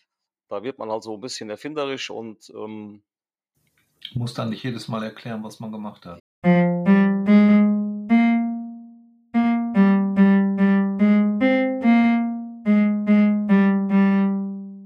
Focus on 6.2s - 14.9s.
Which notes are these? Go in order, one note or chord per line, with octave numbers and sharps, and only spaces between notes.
F3
G3
G#3
A#3
A#3
G3
G3
G3
G#3
C4
A#3
G#3
G#3
G3
G3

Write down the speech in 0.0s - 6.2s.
Da wird man halt so ein bisschen erfinderisch und ähm, muss dann nicht jedes Mal erklären, was man gemacht hat.